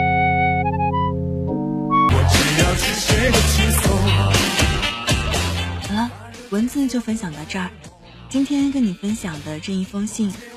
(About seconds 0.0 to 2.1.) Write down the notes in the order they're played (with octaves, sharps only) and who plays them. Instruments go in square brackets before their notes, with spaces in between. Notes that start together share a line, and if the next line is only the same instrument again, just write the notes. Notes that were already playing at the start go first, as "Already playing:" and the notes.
Already playing: [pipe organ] F2 C#3 F3 [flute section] F#5
[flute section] G#5
A5
G#5
B5
[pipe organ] D3 G3 B3 D#4
[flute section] C#6